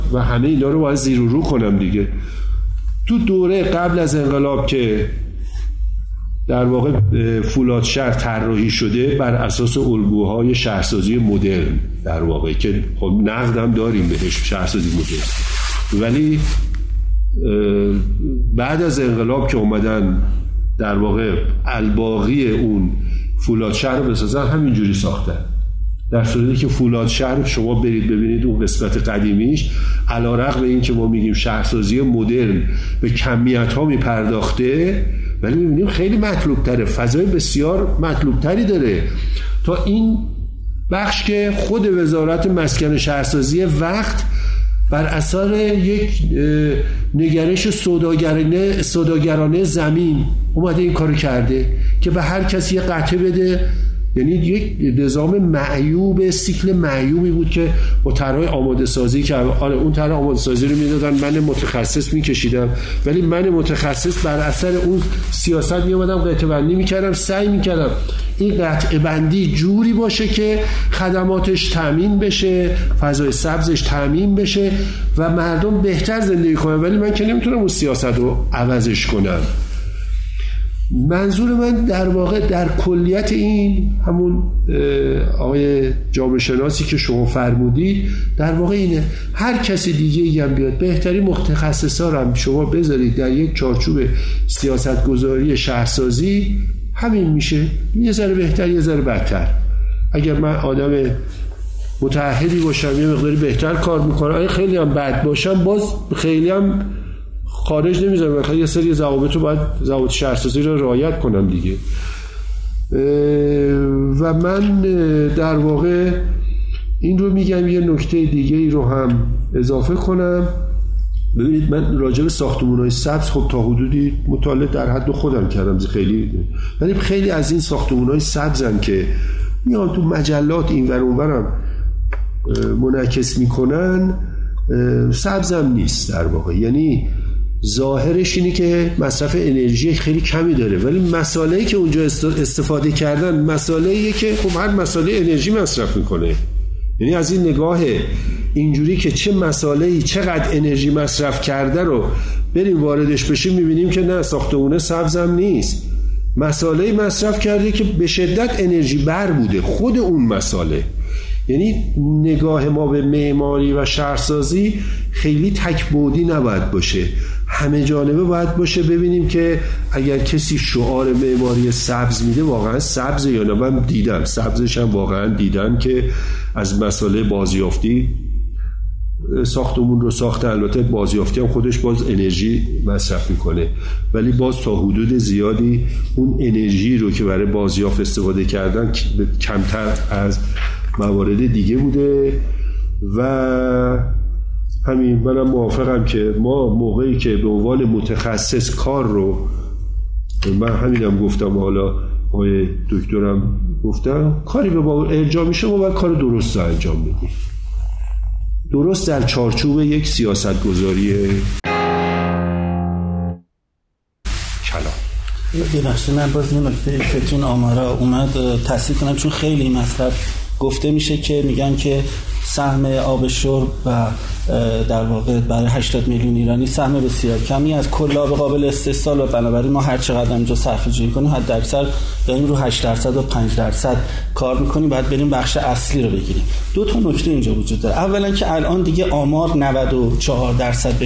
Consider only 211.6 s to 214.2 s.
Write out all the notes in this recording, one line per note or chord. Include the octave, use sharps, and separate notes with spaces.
F2 G#4